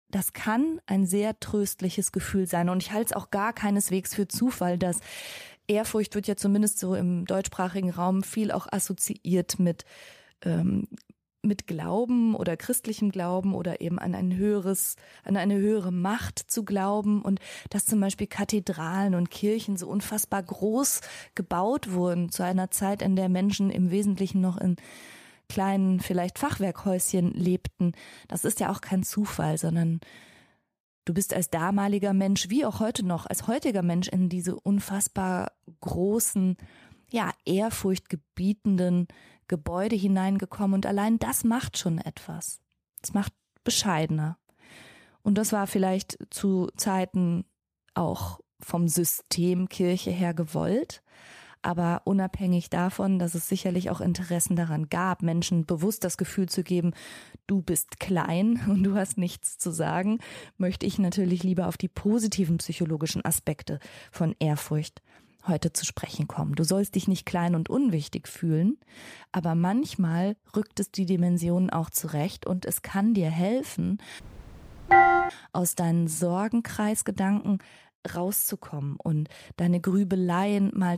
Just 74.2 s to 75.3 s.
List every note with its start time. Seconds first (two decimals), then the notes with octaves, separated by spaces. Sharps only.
74.91 F4 G5 B6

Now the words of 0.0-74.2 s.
Das kann ein sehr tröstliches Gefühl sein. Und ich halte es auch gar keineswegs für Zufall, dass Ehrfurcht wird ja zumindest so im deutschsprachigen Raum viel auch assoziiert mit ähm, mit Glauben oder christlichem Glauben oder eben an ein höheres, an eine höhere Macht zu glauben und dass zum Beispiel Kathedralen und Kirchen so unfassbar groß gebaut wurden zu einer Zeit, in der Menschen im Wesentlichen noch in kleinen, vielleicht Fachwerkhäuschen lebten. Das ist ja auch kein Zufall, sondern du bist als damaliger Mensch, wie auch heute noch, als heutiger Mensch in diese unfassbar großen ja, ehrfurchtgebietenden Gebäude hineingekommen und allein das macht schon etwas. Es macht bescheidener. Und das war vielleicht zu Zeiten auch vom System Kirche her gewollt. Aber unabhängig davon, dass es sicherlich auch Interessen daran gab, Menschen bewusst das Gefühl zu geben, du bist klein und du hast nichts zu sagen, möchte ich natürlich lieber auf die positiven psychologischen Aspekte von Ehrfurcht heute zu sprechen kommen. Du sollst dich nicht klein und unwichtig fühlen, aber manchmal rückt es die Dimensionen auch zurecht und es kann dir helfen,